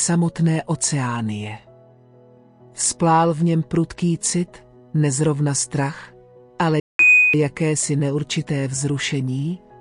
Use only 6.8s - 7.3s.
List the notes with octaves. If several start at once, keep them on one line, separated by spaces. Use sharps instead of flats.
D#7